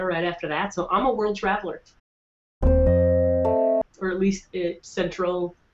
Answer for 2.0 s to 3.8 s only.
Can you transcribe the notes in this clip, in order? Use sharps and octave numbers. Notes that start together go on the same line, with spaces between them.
D#1 D#2 C4 C5
F2 D#5
A3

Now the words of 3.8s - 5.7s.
or at least a central